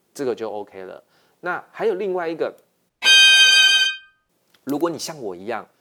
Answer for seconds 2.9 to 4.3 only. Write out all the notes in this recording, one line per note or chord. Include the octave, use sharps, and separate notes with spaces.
D#6 G6